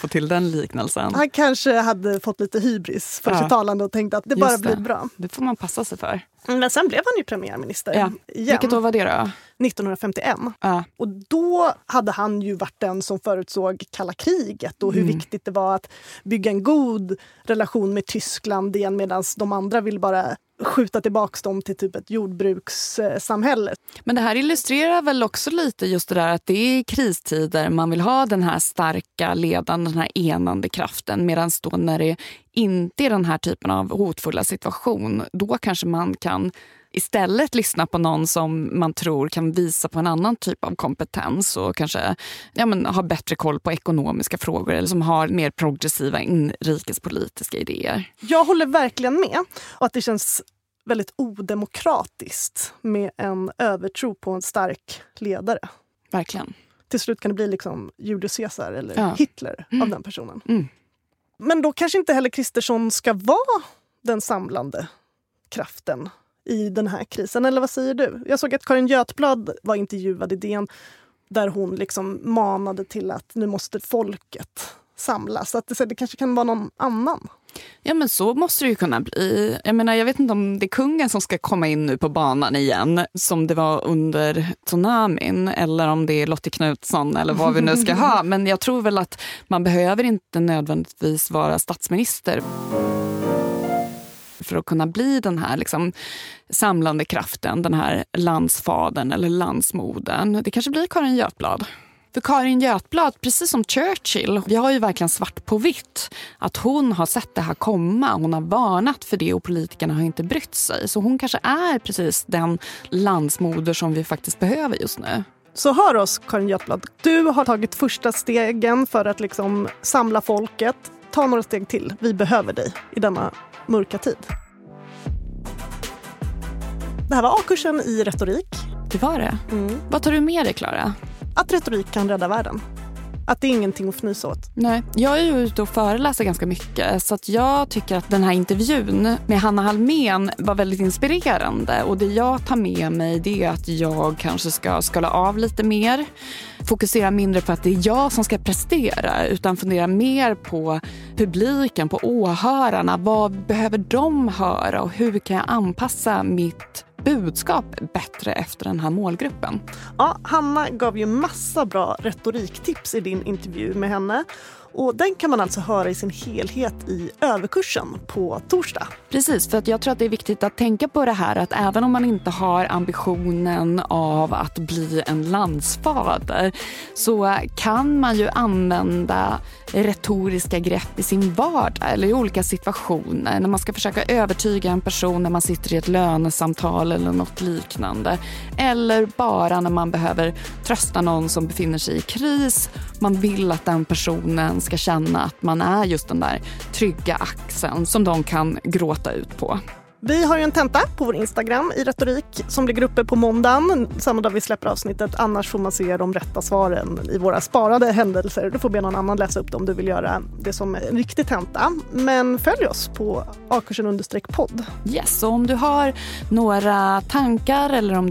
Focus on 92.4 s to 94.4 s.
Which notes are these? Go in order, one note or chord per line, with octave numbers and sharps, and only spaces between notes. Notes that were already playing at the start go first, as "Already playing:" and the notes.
Already playing: C3 F3 A3 C4
G#2 D#3 G#3 C#5
C#3 F3 A#3 D5
F5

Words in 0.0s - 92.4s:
få till den liknelsen. Han kanske hade fått lite hybris för Ja. sitt talande och tänkte att det bara Just blir det. bra. Det får man passa sig för. Men sen blev han ju premiärminister Ja. igen. Vilket år var det då? 1951. Ja. Och då hade han ju varit den som förutsåg kalla kriget och hur Mm. viktigt det var att bygga en god relation med Tyskland igen medan de andra vill bara skjuta tillbaka dem till typ ett jordbrukssamhälle. Men det här illustrerar väl också lite just det där att det är i kristider man vill ha den här starka ledande, den här enande kraften. Medan då när det inte är den här typen av hotfulla situation, då kanske man kan istället lyssna på någon som man tror kan visa på en annan typ av kompetens och kanske ja, men, ha bättre koll på ekonomiska frågor eller som har mer progressiva inrikespolitiska idéer. Jag håller verkligen med. Och att det känns väldigt odemokratiskt med en övertro på en stark ledare. Verkligen. Till slut kan det bli liksom Julius Caesar eller Ja. Hitler av Mm. den personen. Mm. Men då kanske inte heller Kristersson ska vara den samlande kraften i den här krisen. Eller vad säger du? Jag såg att Karin Götblad var intervjuad i DN där hon liksom manade till att nu måste folket samlas. Att det, så det kanske kan vara någon annan. Ja men så måste det ju kunna bli. Jag menar jag vet inte om det är kungen som ska komma in nu på banan igen som det var under tsunamin eller om det är Lottie Knutsson eller vad vi nu ska ha. Men jag tror väl att man behöver inte nödvändigtvis vara statsminister